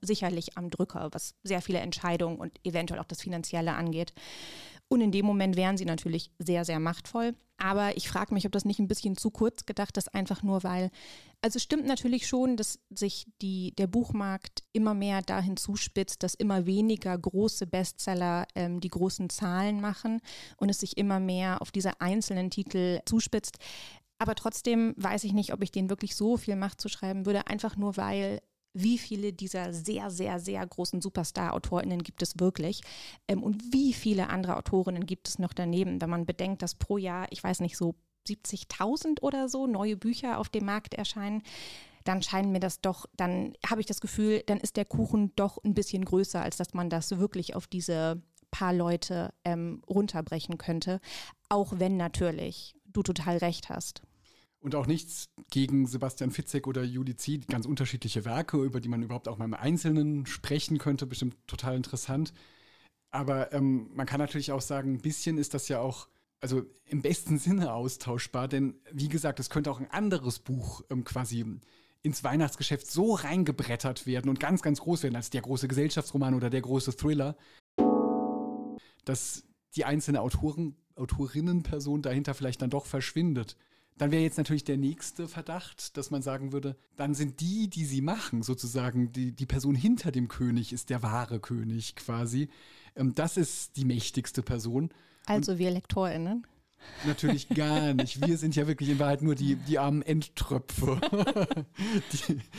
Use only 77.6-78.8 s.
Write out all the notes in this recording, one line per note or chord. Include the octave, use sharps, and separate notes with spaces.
A3 B3 C#4 D4 F#4 G#4